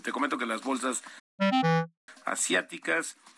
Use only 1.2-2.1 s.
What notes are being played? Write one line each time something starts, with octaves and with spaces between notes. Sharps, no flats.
G3
C4
E3